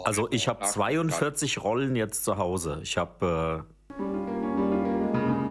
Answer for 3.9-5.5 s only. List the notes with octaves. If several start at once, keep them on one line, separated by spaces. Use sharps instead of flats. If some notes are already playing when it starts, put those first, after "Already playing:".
Already playing: C#4
G3
F4
A#3
C#4
G3
F4
A#3
G#3
C#3
C#3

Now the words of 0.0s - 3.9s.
Also ich habe 42 Rollen jetzt zu Hause. Ich habe